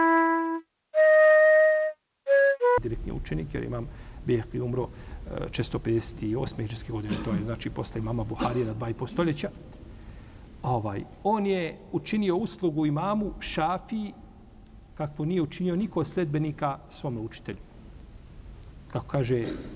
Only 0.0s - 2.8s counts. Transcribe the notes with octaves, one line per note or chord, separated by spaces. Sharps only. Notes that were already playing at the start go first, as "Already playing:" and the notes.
Already playing: E4
D#5
C#5
B4